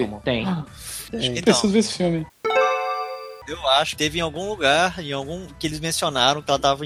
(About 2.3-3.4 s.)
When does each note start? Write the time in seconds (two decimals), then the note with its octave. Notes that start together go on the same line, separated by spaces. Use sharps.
2.45 A4
2.50 F#5
2.56 C5
2.61 D6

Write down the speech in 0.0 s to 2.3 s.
como- Tem. Então, Preciso ver esse filme.